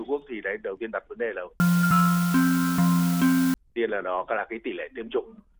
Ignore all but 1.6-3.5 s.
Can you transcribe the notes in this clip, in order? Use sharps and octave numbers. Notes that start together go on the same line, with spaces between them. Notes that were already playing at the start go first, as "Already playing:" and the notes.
Already playing: F3 F6
F6
F3 E6
C4
F3
C4